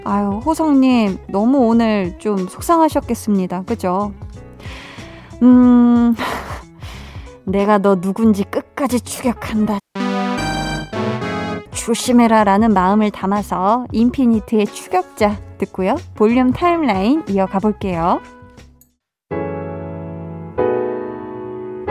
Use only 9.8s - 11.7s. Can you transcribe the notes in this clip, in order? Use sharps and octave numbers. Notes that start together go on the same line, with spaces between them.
G3 B3
G1 D2 D#3 G5 G6
G#2 B2 A3
F2 G#2 A3 G#4